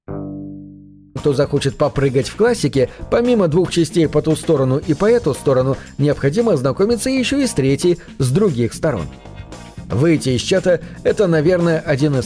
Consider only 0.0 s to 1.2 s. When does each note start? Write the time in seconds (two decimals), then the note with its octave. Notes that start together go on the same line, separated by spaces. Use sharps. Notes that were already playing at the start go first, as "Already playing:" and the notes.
0.08 G1 G2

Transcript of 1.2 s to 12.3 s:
кто захочет попрыгать в классике, помимо двух частей по ту сторону и по эту сторону, необходимо ознакомиться еще и с третьей, с других сторон. «Выйти из чата»— это, наверное, один из